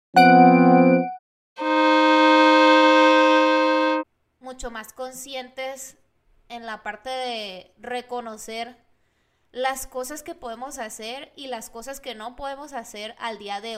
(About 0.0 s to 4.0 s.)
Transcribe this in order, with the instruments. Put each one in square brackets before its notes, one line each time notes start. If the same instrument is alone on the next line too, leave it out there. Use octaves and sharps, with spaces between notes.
[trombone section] F3 B3 C4 [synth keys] F#5 D7
[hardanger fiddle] D#4 C5